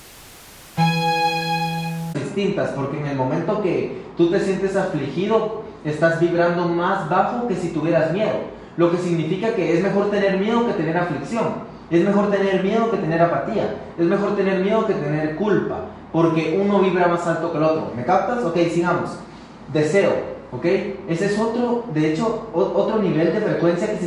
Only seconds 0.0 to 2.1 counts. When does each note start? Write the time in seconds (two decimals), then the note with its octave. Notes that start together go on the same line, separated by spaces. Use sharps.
0.77 E3 G#5